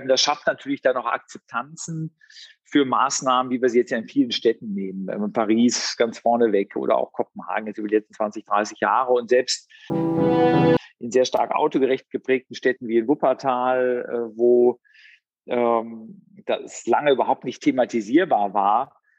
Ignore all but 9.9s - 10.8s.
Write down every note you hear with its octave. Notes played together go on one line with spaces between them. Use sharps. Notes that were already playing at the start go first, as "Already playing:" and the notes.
Already playing: C#3 E3 G3
C#3 E3 G3 B3
C#3 E3 G3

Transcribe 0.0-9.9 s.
Und das schafft natürlich dann auch Akzeptanzen für Maßnahmen, wie wir sie jetzt ja in vielen Städten nehmen. Paris ganz vorne weg oder auch Kopenhagen jetzt über die letzten 20, 30 Jahre. Und selbst